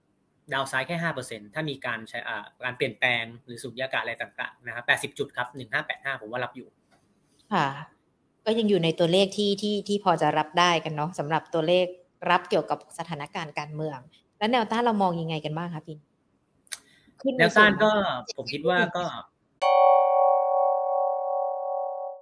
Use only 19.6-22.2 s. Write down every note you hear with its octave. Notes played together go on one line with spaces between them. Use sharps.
C#5 D5 F#5 G5 A#5 C#6